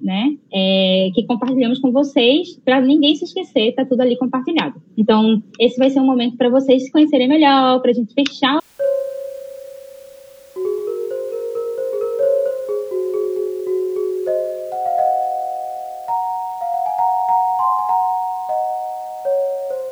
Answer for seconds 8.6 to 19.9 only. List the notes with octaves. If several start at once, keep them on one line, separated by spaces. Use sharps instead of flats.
C#5
C5
F#4
G#4
G#4
A#4
C5
A#4
A#4
C5
G#4
A#4
C#5
C5
C5
G#4
F#4
G#4
G#4
F#4
G#4
C5 D#5
F#5
F5
D#5 F#5
F#5 A#5
F5
F#5
G#5
F#5 A#5
F#5 A#5
G#5 C6
G#5
F#5 A#5
D#5 F#5
C#5
C5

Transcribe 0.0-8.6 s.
né? É, que compartilhamos com vocês para ninguém se esquecer, tá tudo ali compartilhado. Então, esse vai ser um momento para vocês se conhecerem melhor, para a gente fechar o